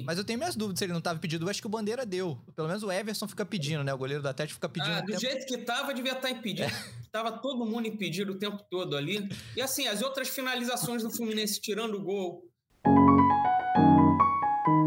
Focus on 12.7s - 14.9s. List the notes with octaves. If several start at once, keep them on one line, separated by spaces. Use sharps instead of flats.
F#1 F#2 C#3 G#5
B5
C#6
B5
G#5
F#5
F#5
F#1 F#2 D#3 G#5
B5
C#6
G#5
D#3 B5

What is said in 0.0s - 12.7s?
Mas eu tenho minhas dúvidas se ele não estava impedido. Eu acho que o Bandeira deu. Pelo menos o Everson fica pedindo, né? O goleiro do Atlético fica pedindo. Ah, do tempo... jeito que tava, devia estar tá impedido. É. Tava todo mundo impedido o tempo todo ali. E assim, as outras finalizações do Fluminense tirando o gol